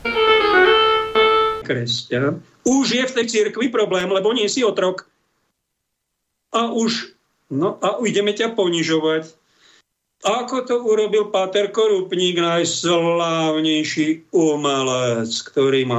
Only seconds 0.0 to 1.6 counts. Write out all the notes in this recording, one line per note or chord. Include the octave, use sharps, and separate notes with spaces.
A#4
A4
A4
G#4
F#4
A4
A4